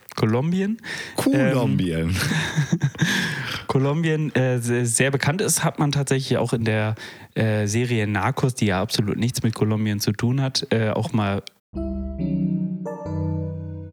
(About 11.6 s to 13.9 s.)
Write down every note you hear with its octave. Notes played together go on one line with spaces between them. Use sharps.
G1 C#2 G3 E4 E5
D#3 F3 F#3 C#4 D#4
A#4 D5 A5
F#2 D#3 D#4 B4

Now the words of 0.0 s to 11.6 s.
Kolumbien, Kolumbien. Kolumbien äh, sehr, sehr bekannt ist, hat man tatsächlich auch in der äh, Serie Narcos, die ja absolut nichts mit Kolumbien zu tun hat, äh, auch mal